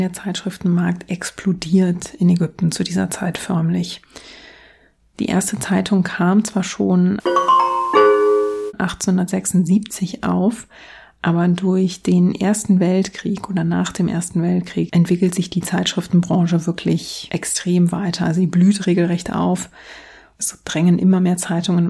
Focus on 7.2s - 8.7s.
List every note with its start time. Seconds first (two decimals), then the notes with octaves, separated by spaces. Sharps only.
7.26 F4 C5
7.36 C#6
7.48 C6
7.60 A#5
7.94 D#4 G#4 C5